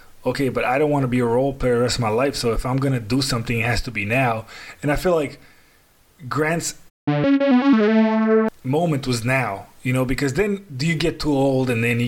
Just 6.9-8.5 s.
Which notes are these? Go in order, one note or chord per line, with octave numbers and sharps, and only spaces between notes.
D3
C#4
C#4
B3
C#4
A3
G#3
A3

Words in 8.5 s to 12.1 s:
moment was now, you know, because then do you get too old and then you